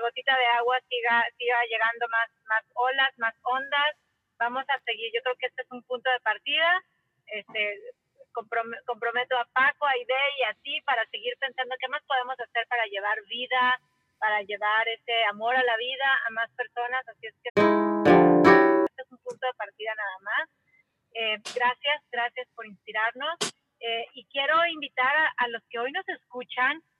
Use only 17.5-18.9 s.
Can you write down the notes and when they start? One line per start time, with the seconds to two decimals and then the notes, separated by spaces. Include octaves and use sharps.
17.57 G#3 D#4 E4
18.05 D3 F3 G3
18.44 E4 F#4 G4 C#5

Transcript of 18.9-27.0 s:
este es un punto de partida nada más. Eh, gracias, gracias por inspirarnos. Eh, y quiero invitar a, a los que hoy nos escuchan,